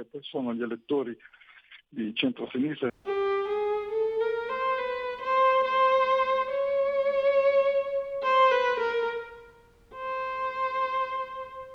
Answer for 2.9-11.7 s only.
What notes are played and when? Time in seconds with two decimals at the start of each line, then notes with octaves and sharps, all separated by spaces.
3.06 G4
3.48 G#4
3.92 A4
4.20 A#4
4.49 C5
4.78 B4
5.21 C5
5.64 C5
6.50 C#5
8.22 C5
8.51 B4
8.80 A#4
9.94 C5